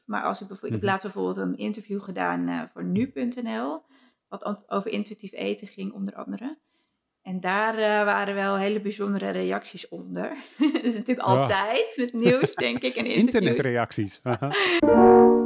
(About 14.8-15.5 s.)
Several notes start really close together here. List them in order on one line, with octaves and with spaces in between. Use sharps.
D4 A#4 A#3 F#4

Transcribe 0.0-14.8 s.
Maar als ik bijvoorbeeld, ik heb mhm. laatst bijvoorbeeld een interview gedaan voor nu.nl, wat over intuïtief eten ging onder andere. En daar uh, waren wel hele bijzondere reacties onder. dat is natuurlijk altijd met nieuws, denk ik. En Internetreacties.